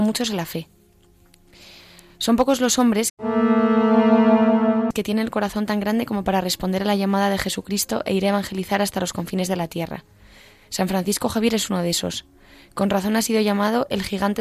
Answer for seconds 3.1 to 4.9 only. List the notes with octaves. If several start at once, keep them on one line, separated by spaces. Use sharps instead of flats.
A3 A#3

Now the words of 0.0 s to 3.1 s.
a muchos en la fe. Son pocos los hombres